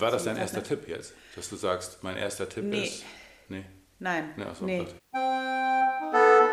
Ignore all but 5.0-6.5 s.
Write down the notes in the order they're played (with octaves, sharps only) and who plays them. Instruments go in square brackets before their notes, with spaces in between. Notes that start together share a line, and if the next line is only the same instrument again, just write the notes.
[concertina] C4 G5
D#4
[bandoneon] B3 A4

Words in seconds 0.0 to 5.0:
War das dein erster Tipp jetzt? Dass du sagst, mein erster Tipp nee. ist. Nee. Nein. Nee, achso, nee.